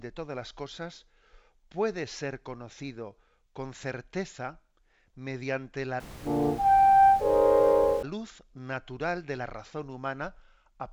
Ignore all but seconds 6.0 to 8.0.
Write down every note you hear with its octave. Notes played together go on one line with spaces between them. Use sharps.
D2 A#2 D3
G5
D#4 G#4 A#4 C5 C#5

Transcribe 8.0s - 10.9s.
luz natural de la razón humana a